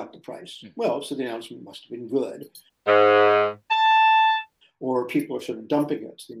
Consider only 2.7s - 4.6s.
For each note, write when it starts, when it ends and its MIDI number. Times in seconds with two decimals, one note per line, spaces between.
2.87 3.48 44
3.71 4.37 81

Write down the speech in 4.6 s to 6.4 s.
or people are sort of dumping it. So the